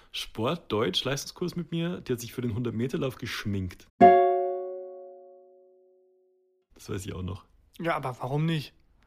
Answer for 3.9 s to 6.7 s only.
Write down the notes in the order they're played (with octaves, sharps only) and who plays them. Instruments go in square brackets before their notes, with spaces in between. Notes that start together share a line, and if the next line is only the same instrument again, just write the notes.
[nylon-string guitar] F#4 C#5 F5